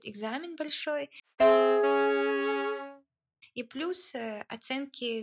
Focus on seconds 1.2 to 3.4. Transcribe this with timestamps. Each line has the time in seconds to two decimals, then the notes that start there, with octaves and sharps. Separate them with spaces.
1.40 C4 G#4 E5
1.83 C#4